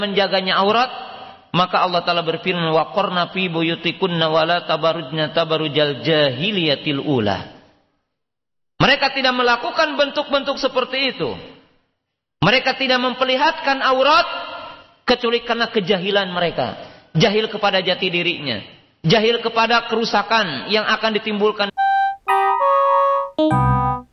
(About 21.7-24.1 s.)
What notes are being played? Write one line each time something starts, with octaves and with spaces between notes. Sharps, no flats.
G5
G4 A#5 B5 D#6
C#5
D#4
C2 B3 G5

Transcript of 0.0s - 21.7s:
menjaganya aurat maka Allah Ta'ala berfirman, Wa qarna fi buyutikunna wa la tabarujna tabarujal jahiliyatil ula. Mereka tidak melakukan bentuk-bentuk seperti itu. Mereka tidak memperlihatkan aurat kecuali karena kejahilan mereka. Jahil kepada jati dirinya. Jahil kepada kerusakan yang akan ditimbulkan